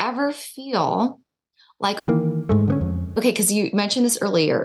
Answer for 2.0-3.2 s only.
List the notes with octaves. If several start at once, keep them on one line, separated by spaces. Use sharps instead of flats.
D#3 E3 A#3
G#2 G#3 A3
D3 B3 C#4
F2